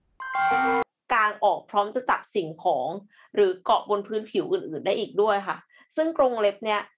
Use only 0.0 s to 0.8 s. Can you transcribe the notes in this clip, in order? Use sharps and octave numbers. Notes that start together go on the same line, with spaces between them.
C6 G6
G5 C6 C#6 F6 G6 C7
C4 A#4 F#5 A5 D7
B5 C#6